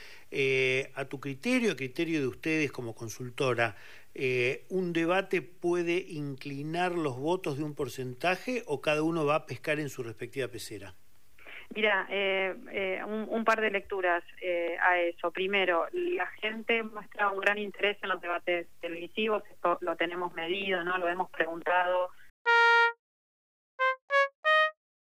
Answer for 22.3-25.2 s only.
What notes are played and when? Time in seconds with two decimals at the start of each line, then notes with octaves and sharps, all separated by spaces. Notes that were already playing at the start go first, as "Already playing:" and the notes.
22.48 A#4
23.80 C5
24.12 C#5
24.46 D#5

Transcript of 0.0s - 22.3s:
Eh, a tu criterio, a criterio de ustedes como consultora, eh, ¿un debate puede inclinar los votos de un porcentaje o cada uno va a pescar en su respectiva pecera? Mira, eh, un, par de lecturas a eso. Primero, la gente muestra un gran interés en los debates televisivos, esto lo tenemos medido, no lo hemos preguntado